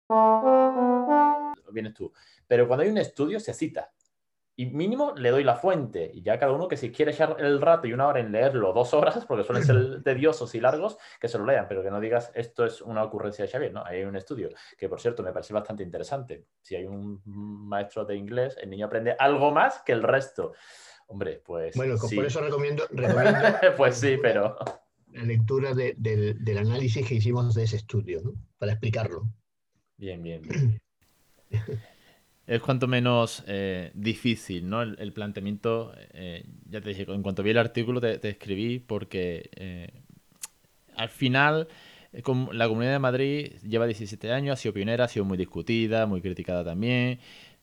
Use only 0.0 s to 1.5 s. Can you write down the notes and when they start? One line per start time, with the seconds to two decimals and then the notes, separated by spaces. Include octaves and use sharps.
0.10 A3
0.42 C4
0.76 B3
1.08 D4